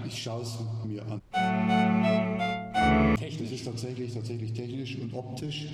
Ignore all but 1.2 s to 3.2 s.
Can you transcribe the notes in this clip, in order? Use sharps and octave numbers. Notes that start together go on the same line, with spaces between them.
A2 F#3 A3 F#5
F#5
E5
F5
D2 C#3 E3 A3 F#5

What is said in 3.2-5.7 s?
Technisch. Das ist tatsächlich, tatsächlich technisch und optisch.